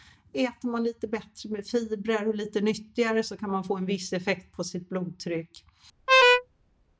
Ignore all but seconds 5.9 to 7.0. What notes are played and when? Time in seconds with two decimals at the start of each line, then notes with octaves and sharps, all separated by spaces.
6.10 C5
6.22 B4